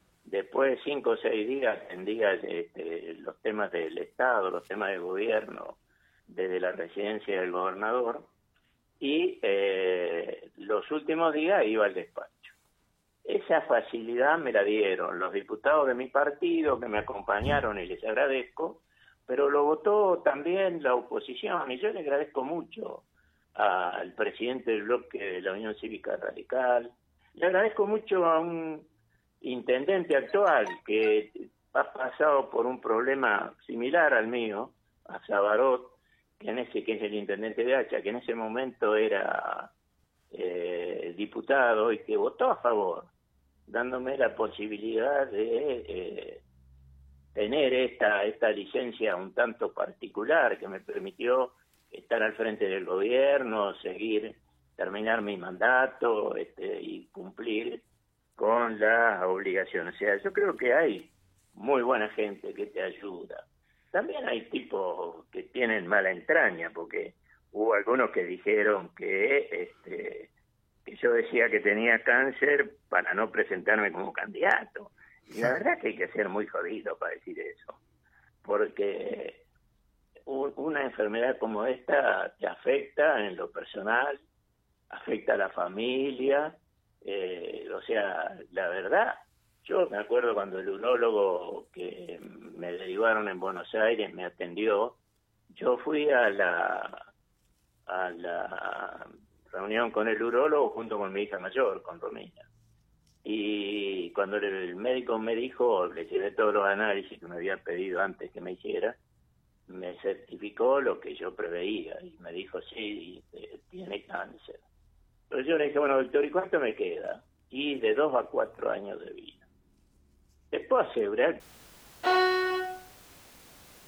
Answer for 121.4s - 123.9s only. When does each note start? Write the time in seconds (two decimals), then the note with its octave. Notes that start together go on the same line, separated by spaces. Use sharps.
122.04 F#4